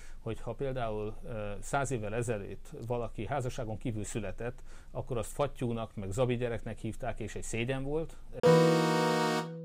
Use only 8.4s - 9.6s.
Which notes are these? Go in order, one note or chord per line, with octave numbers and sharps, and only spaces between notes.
E3 A#3 D#4 F#4 B4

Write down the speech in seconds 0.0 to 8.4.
hogy ha például száz évvel ezelőtt valaki házasságon kívül született, akkor azt fattyúnak, meg zabi gyereknek hívták, és egy szégyen volt,